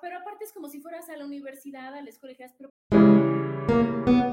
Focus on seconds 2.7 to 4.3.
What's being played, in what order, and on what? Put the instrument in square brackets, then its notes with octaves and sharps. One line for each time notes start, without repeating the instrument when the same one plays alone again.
[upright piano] C#3 E3 G3 C#4 E4 [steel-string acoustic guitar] G#3
[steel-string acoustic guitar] A#3
B3